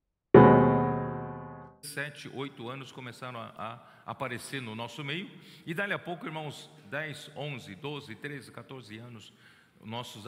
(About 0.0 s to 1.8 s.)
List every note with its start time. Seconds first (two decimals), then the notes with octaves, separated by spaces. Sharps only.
0.34 D#2 B2 F#3 G#3 B3 C4